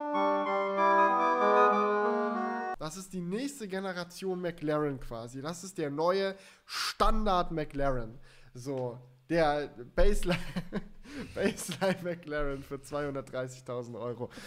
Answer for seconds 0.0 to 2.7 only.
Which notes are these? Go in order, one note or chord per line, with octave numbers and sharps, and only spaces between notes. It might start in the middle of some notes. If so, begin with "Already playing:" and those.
Already playing: D4
G3 C#6
G3 C6
E4 D6
D#6
B3
D6
G#3 D6
D#6
G#3 D6
A#3
F#4